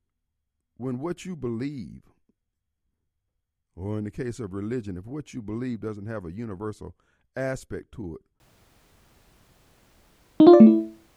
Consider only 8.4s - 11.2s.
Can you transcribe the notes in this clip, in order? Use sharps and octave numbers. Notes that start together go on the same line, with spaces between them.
D#4
F4
D5
A3
E4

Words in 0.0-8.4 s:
when what you believe, or in the case of religion, if what you believe doesn't have a universal aspect to it,